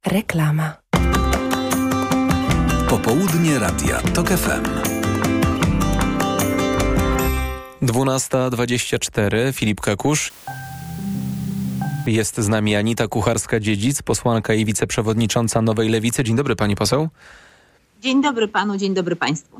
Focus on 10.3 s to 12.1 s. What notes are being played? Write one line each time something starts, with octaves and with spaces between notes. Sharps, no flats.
C3 G5
E2
E2
G3
C3
E2
G3
C3
D3 G5